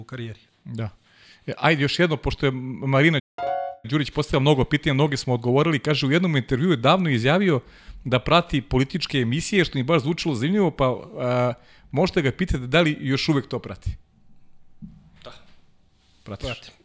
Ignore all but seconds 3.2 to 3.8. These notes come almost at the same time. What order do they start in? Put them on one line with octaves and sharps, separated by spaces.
F5 C#5 F#5